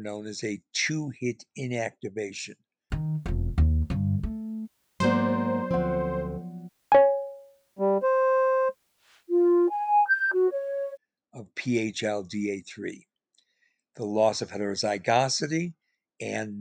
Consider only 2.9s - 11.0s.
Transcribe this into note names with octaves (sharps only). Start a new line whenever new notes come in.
D#3
E1 F2
D#2
G2 D3
A3
G#2 F#3 A#3 B3 F#4 C5 D5
D2 F3 C4 F#5
C#5 G#5
G3
C5
F4
G#5
G6
F#4
C#5